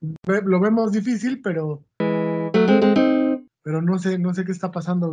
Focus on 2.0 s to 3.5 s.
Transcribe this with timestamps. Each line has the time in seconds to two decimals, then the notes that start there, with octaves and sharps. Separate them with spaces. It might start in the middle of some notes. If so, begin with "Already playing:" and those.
Already playing: E3 G#3
2.54 F#3 A3
2.68 G#3 C4
2.82 G#3 C4
2.96 C4 D#4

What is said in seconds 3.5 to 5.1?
pero no sé, no sé qué está pasando.